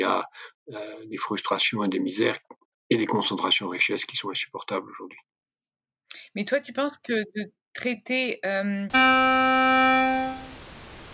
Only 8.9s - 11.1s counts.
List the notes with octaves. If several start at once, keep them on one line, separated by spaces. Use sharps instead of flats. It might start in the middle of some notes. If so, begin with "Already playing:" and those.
C4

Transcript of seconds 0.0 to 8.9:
y a euh, des frustrations et des misères et des concentrations de richesses qui sont insupportables aujourd'hui. Mais toi, tu penses que de traiter